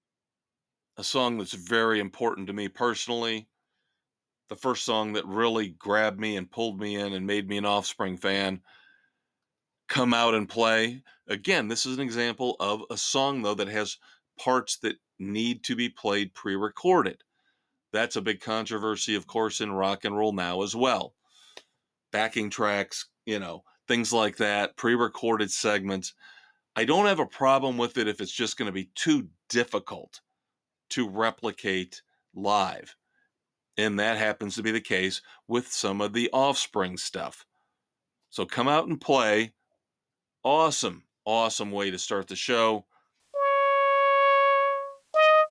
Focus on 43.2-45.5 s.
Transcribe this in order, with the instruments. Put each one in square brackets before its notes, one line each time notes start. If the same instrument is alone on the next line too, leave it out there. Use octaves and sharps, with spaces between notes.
[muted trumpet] C#5
D#5